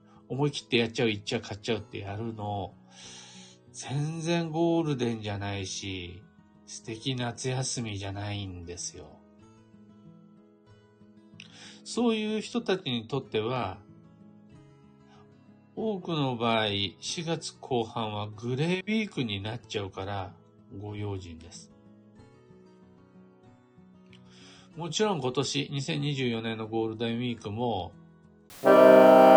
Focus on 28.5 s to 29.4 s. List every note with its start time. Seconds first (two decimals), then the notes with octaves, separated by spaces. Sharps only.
28.65 C3 D#3 G3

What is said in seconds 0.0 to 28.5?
思い切ってやっちゃう、行っちゃう、買っちゃうってやるのを、全然ゴールデンじゃないし、素敵夏休みじゃないんですよ。そういう人たちにとっては、多くの場合、4月後半はグレーウィークになっちゃうから、ご用心です。もちろん今年2024年のゴールデンウィークも